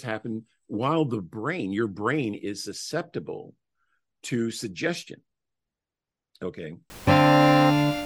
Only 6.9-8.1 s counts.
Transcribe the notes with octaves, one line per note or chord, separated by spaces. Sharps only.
D3 A3 C4 D4 F5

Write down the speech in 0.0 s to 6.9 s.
happen while the brain, your brain, is susceptible to suggestion. Okay